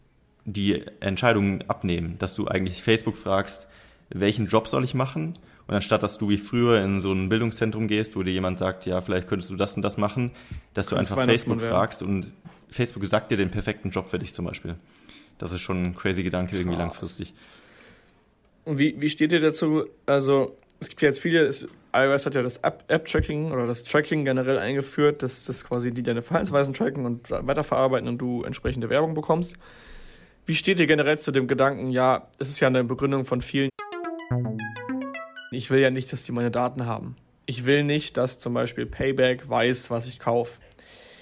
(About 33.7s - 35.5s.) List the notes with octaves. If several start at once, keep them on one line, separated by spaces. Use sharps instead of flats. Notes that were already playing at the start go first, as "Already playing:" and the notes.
G#4
F4
E4
B5
B2
A2
G#5
B4
C4
C#5
E5
F#6